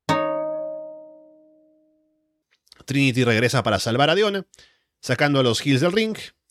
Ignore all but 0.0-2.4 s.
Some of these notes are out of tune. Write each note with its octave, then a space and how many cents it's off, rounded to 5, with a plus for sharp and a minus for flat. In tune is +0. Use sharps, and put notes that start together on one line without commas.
D#4 -5 C#5 +0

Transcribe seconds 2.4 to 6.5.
Trinity regresa para salvar a Deona, sacando a los Hills del ring.